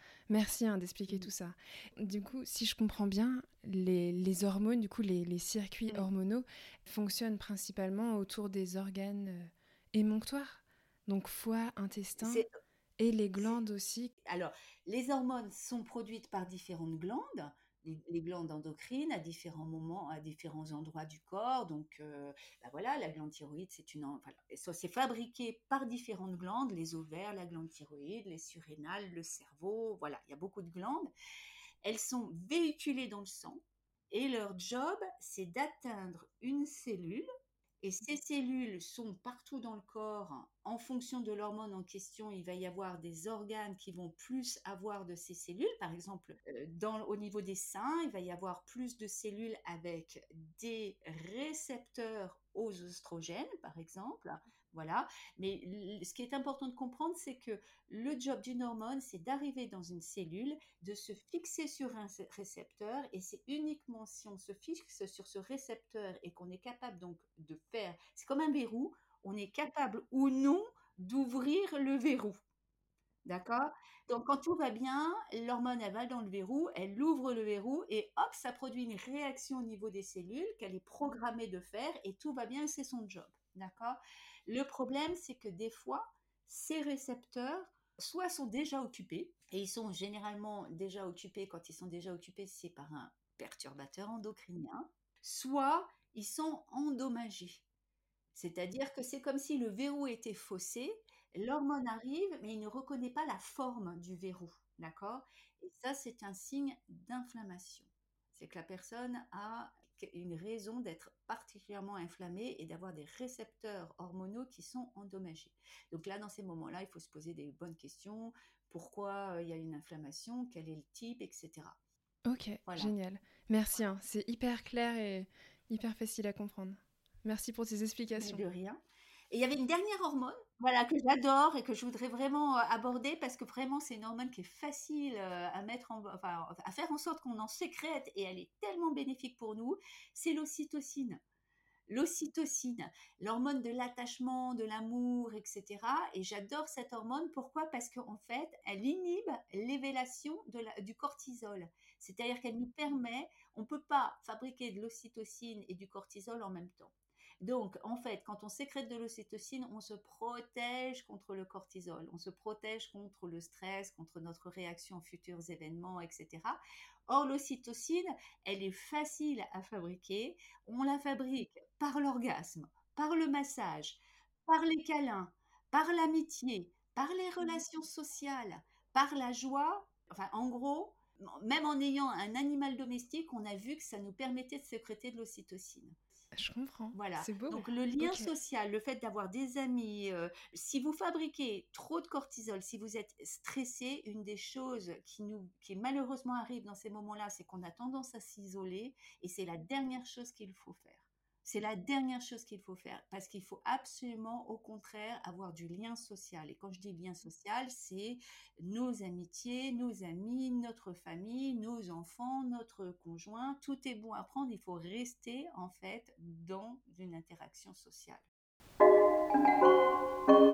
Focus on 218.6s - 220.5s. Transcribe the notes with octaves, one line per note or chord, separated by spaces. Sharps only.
D#4 F#4 G#4 D#5 F5 G#5
D4 G#5
F#5 G#5
F#4 C5 C6 C#6
C#4 G#4 D#5 C#6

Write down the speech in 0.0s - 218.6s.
Merci hein, d'expliquer tout ça. Du coup, si je comprends bien, les, hormones, du coup, les, circuits hormonaux fonctionnent principalement autour des organes euh, émonctoires, donc foie, intestin et les glandes aussi. Alors, les hormones sont produites par différentes glandes les, glandes endocrines à différents moments, à différents endroits du corps. Donc, euh, bah voilà, la glande thyroïde, c'est une, c'est fabriqué par différentes glandes, les ovaires, la glande thyroïde, les surrénales, le cerveau. Voilà, il y a beaucoup de glandes. Elles sont véhiculées dans le sang et leur job, c'est d'atteindre une cellule et ces cellules sont partout dans le corps. En fonction de l'hormone en question, il va y avoir des organes qui vont plus avoir de ces cellules. Par exemple, euh, dans, au niveau des seins, il va y avoir plus de cellules avec des récepteurs aux oestrogènes, par exemple. Voilà. Mais ce qui est important de comprendre, c'est que le job d'une hormone, c'est d'arriver dans une cellule, de se fixer sur un récepteur, et c'est uniquement si on se fixe sur ce récepteur et qu'on est capable donc de faire, c'est comme un verrou, on est capable ou non d'ouvrir le verrou. D'accord? Donc, quand tout va bien, l'hormone, elle va dans le verrou, elle ouvre le verrou et hop, ça produit une réaction au niveau des cellules qu'elle est programmée de faire et tout va bien, c'est son job. D'accord? Le problème, c'est que des fois, ces récepteurs, soit sont déjà occupés, et ils sont généralement déjà occupés, quand ils sont déjà occupés, c'est par un perturbateur endocrinien, soit ils sont endommagés. C'est-à-dire que c'est comme si le verrou était faussé, l'hormone arrive, mais il ne reconnaît pas la forme du verrou. D'accord? Et ça, c'est un signe d'inflammation. C'est que la personne a une raison d'être particulièrement inflammée et d'avoir des récepteurs hormonaux qui sont endommagés. Donc là, dans ces moments-là, il faut se poser des bonnes questions. Pourquoi euh, il y a une inflammation? Quel est le type Etc. Ok, génial. Merci, hein. c'est hyper clair et hyper facile à comprendre. Merci pour ces explications. de rien. Et il y avait une dernière hormone, voilà, que j'adore et que je voudrais vraiment euh, aborder parce que vraiment c'est une hormone qui est facile euh, à mettre en, enfin, à faire en sorte qu'on en sécrète et elle est tellement bénéfique pour nous. C'est l'ocytocine. l'ocytocine, l'hormone de l'attachement, de l'amour, etc. Et j'adore cette hormone. Pourquoi? Parce qu'en fait, elle inhibe l'évélation du cortisol. C'est-à-dire qu'elle nous permet, on ne peut pas fabriquer de l'ocytocine et du cortisol en même temps. Donc, en fait, quand on sécrète de l'ocytocine, on se protège contre le cortisol, on se protège contre le stress, contre notre réaction aux futurs événements, etc. Or, l'ocytocine, elle est facile à fabriquer. On la fabrique par l'orgasme, par le massage, par les câlins, par l'amitié, par les mmh. relations sociales, par la joie. Enfin, en gros, même en ayant un animal domestique, on a vu que ça nous permettait de sécréter de l'ocytocine. Je comprends. Voilà. C'est beau. Donc le lien social, le fait d'avoir des amis, euh, si vous fabriquez trop de cortisol, si vous êtes stressé, une des choses qui nous, qui malheureusement arrive dans ces moments-là, c'est qu'on a tendance à s'isoler et c'est la dernière chose qu'il faut faire. C'est la dernière chose qu'il faut faire parce qu'il faut absolument, au contraire, avoir du lien social. Et quand je dis lien social, c'est nos amitiés, nos amis, notre famille, nos enfants, notre conjoint. Tout est bon à prendre. Il faut rester, en fait, dans une interaction sociale.